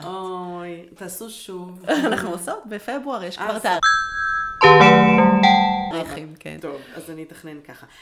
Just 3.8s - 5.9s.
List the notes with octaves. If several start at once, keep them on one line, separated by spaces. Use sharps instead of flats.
E6 G6 G#6
D#3 G4 B4 A5 C6
F#3 A3 F#5 C#7 D7 E7
G3
F#5 G5 A5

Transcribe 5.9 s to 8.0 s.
תאריכים, כן. טוב, אז אני אתכנן ככה.